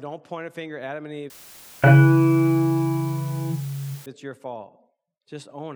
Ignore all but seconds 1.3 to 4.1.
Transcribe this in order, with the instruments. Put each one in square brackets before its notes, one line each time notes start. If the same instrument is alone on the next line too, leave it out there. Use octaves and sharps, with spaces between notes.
[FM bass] C#3 [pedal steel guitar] E3 F#6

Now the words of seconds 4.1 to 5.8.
it's your fault. Just own